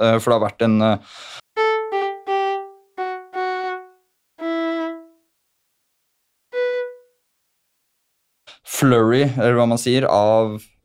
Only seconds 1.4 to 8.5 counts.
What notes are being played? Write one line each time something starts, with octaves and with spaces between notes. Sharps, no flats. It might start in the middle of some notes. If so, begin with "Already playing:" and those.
A4
G4
G4
F#4
F#4
E4
B4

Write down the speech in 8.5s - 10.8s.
flurry, eller hva man sier, av